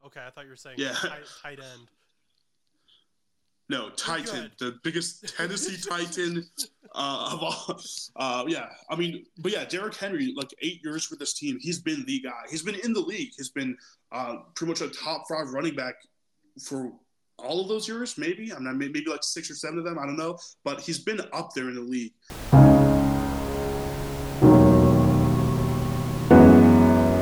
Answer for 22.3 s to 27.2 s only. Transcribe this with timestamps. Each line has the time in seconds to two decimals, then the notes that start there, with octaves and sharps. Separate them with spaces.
22.52 C#2 C#3 G#3 D#4
24.42 E1 D#2 D#3 F#3
26.30 F#2 E3 G#3 B3 F#4